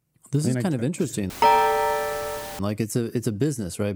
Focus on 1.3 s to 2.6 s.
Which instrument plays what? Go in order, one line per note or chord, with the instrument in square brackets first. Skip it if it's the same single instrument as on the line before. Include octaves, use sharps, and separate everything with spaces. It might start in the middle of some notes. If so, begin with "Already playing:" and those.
[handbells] A4 D5 G5 [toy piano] A#5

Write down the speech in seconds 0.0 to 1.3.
This is I- kind of interesting.